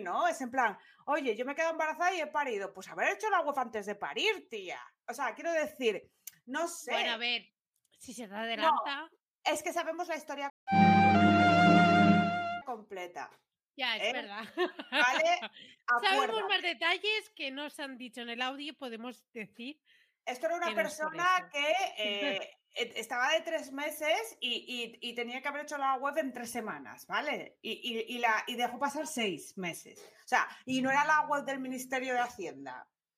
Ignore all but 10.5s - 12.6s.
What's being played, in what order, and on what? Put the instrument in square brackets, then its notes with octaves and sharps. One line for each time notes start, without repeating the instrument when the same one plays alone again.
[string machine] G2 F3 G#3 D#4 [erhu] G5
[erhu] F5